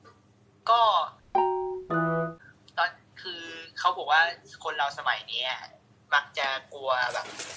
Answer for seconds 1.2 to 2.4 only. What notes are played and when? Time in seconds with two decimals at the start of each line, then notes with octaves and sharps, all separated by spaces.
1.35 F#4 G5 A#5
1.90 E3 F4 D5 D#6 F#6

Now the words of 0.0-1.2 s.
ก็